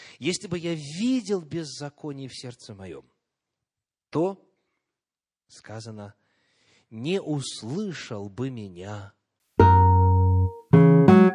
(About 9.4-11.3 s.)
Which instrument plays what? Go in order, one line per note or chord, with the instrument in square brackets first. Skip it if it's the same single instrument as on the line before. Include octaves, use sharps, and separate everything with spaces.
[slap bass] F#2 [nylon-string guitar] A#4
[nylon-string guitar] C#3 [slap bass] E3
[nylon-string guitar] F#3 [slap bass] G#3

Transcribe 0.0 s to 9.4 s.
Если бы я видел беззаконие в сердце моем, то, сказано, не услышал бы меня